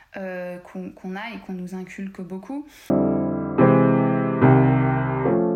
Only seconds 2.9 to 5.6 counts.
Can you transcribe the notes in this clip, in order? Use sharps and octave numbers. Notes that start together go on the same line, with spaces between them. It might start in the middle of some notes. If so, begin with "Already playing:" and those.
Already playing: F2 D3 G3 C4 E4
C3 E3 G#3 C4
C2 C3 D#3
F3 A3 C#4 F4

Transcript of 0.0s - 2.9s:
Euh, qu'on a et qu'on nous inculque beaucoup.